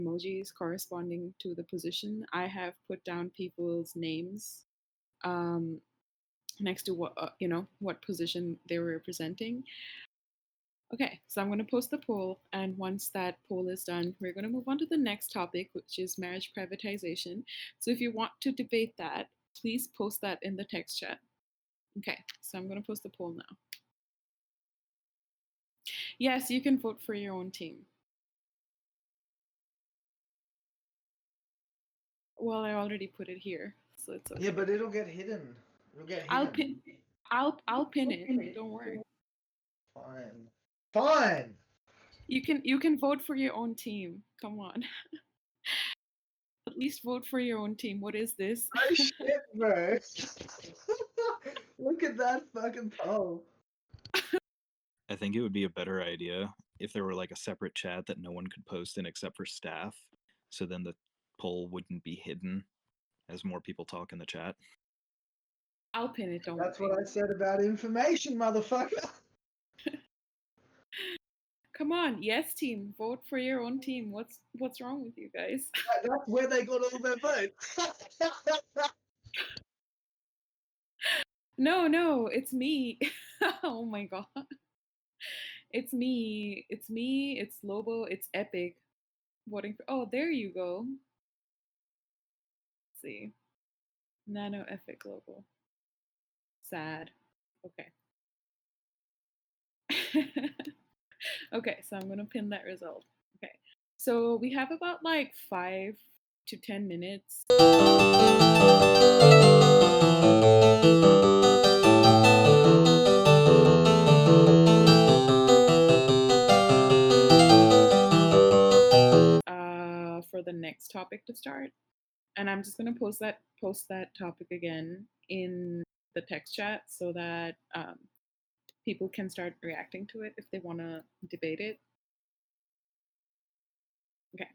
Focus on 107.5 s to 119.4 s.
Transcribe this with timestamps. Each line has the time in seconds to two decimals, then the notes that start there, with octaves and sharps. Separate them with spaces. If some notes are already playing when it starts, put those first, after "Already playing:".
Already playing: B3
107.59 E3 G5
107.73 A5
107.79 G2
107.86 G5
107.99 G2 A5
108.13 G5
108.19 A3
108.27 A5
108.39 E3 G5
108.55 A5
108.60 G2
108.68 G5
108.80 G2 A5
108.95 G5
109.00 B3
109.20 D3 F5
109.31 E5
109.41 G2 F5
109.61 B3
109.81 F3
110.01 E3
110.22 A2
110.42 A2
110.62 A3
110.83 E3
111.03 G2
111.23 G2
111.42 B3
111.63 G3 G5
111.83 A2 A5
112.03 A2 G5
112.23 B3 A5
112.45 D3
112.64 E2
112.85 B3
113.06 G3
113.25 D3 A5
113.46 E2
113.65 E2
113.85 A3
114.07 D3
114.26 E2
114.47 E2
114.66 A3
114.87 E3 G5
115.08 C3
115.28 C3
115.48 B3
115.68 E3
115.89 C3
116.08 C3
116.29 B3
116.48 G3 F5
116.69 C3
116.90 C3
117.10 B3
117.30 E3 G5
117.39 F5
117.49 A2 G5
117.70 B3
117.91 G3
118.11 E3
118.31 G2
118.51 G2
118.71 B3
118.91 B2 G5
119.12 E2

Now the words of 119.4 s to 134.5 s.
uh, for the next topic to start and I'm just gonna post that post that topic again in the text chat so that um, people can start reacting to it if they want to debate it. Okay.